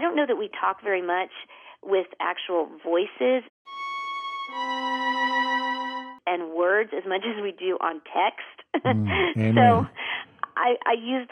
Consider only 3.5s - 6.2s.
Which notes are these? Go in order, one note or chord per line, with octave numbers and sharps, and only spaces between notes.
C#6
C4 B5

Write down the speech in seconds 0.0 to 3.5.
don't know that we talk very much with actual voices